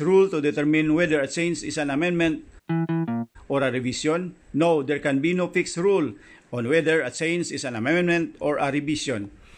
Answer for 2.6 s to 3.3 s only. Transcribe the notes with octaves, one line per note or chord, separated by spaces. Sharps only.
E3
E3
A#2